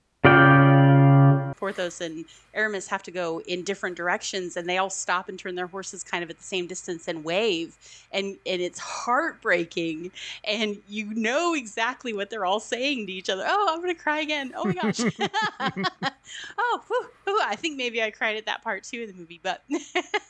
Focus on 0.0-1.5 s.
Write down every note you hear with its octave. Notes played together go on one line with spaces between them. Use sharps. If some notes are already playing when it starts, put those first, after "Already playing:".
C#3 F4 D5 G5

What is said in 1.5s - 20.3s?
Porthos, and Aramis have to go in different directions, and they all stop and turn their horses kind of at the same distance and wave, and and it's heartbreaking, and you know exactly what they're all saying to each other. Oh, I'm gonna cry again. Oh my gosh. oh, whew, whew, I think maybe I cried at that part too in the movie, but